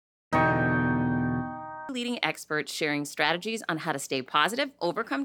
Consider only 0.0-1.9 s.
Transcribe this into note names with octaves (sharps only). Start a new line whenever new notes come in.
E2 B2 D3 D#4 G5 C#6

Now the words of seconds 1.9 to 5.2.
leading experts sharing strategies on how to stay positive, overcome